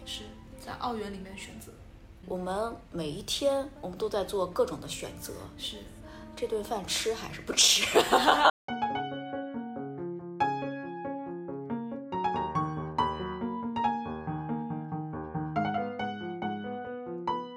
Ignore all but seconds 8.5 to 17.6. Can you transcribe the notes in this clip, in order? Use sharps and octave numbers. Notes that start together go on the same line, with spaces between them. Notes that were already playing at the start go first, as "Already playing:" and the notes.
A#3 F#5
G#5
C#3 F#5
C#4
C#4
A#3
C#3
F3
F3
C#3 G#5
C#4
F3
C#4
F3
C#3
A#3
C#4
F#3 A#5
G#5
D#2 A#5
D#3 C#6
D#2
D#2 B5
F#3
A#3
A#3
A#5
A#3 G#5
D#2
D#3
A#3
D#3
D#3
D#2
D#3
G#2 F5
F#5
B3 F5
G#2 F#5
F3
G#2 F#5
B3
B3
F3
B3 B5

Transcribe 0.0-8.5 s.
是在奥园里面选择，我们每一天我们都在做各种的选择。是这顿饭吃还是不吃，